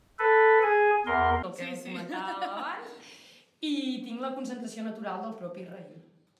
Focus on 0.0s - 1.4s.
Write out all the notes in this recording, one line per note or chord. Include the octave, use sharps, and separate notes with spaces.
A4 B4
G#4 G#5
E2 A#4 C6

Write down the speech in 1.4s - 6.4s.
el que Sí, sí, sí. comentàvem abans, i tinc la concentració natural del propi raïm.